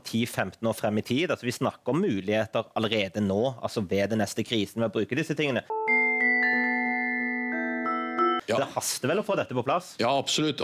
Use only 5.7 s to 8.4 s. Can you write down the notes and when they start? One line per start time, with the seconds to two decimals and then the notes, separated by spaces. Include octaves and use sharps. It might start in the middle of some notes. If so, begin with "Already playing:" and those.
Already playing: A4
5.87 B3 C7
6.20 B3 B6
6.43 A6
6.53 B3
6.64 A6
6.86 B3
7.20 B3
7.52 E4 G6
7.85 B3 E6
8.18 F4 E6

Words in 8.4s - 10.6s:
Ja. Det haster vel å få dette på plass? Ja, absolutt.